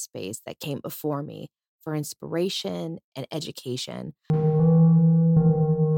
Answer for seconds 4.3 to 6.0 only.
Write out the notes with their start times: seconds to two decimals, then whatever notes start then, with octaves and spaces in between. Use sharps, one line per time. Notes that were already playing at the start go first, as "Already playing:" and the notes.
Already playing: D#3
4.59 E3
5.36 D#3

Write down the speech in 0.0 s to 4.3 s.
space that came before me for inspiration and education